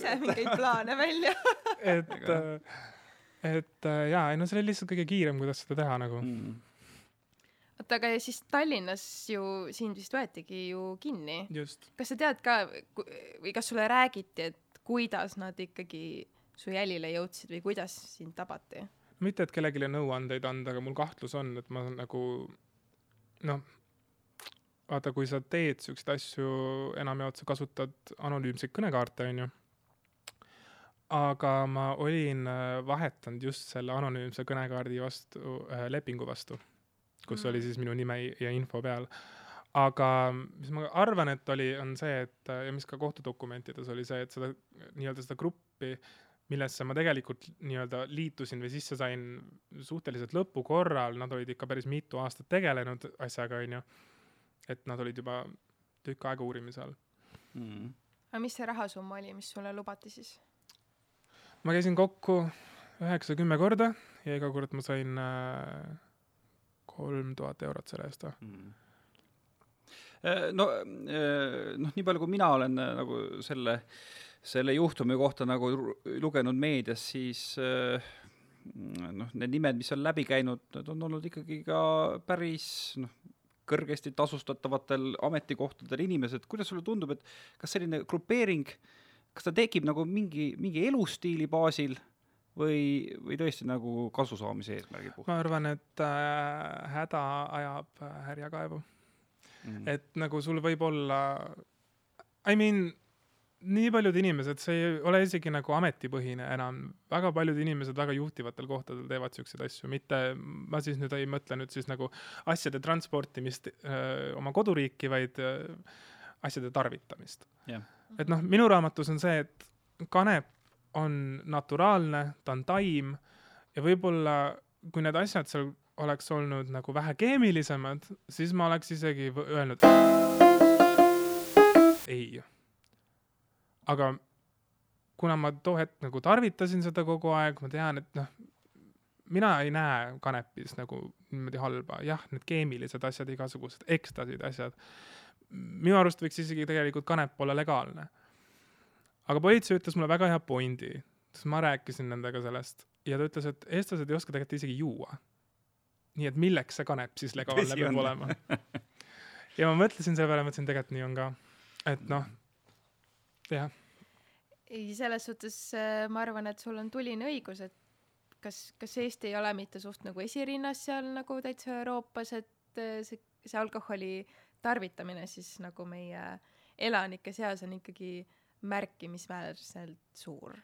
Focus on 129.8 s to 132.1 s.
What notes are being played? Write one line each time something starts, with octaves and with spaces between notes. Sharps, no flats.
E3 G#3 C4 E4
F4
E4
F4
F4
G#4
E4